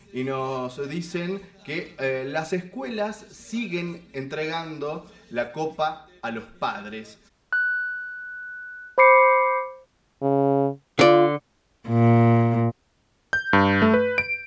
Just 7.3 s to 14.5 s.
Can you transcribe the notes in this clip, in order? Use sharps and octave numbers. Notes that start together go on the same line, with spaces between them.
F#6
C5 B5 D6 C7 C#7
C#3
D3 F4 D5
A#2
G6
G2
A3
B4
D7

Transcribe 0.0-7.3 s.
y nos dicen que eh, las escuelas siguen entregando la copa a los padres.